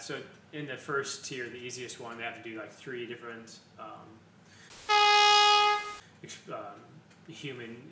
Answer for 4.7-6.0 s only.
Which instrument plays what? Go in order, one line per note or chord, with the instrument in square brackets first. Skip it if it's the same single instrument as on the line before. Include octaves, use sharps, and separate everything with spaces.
[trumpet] G#4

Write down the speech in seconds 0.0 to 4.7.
so in the first tier, the easiest one, they have to do like three different um,